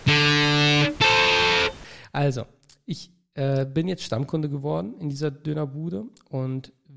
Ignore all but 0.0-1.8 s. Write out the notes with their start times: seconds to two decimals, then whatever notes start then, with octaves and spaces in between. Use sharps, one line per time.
0.08 D3
1.01 A4 C5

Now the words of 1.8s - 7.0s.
Also, ich äh, bin jetzt Stammkunde geworden in dieser Dönerbude und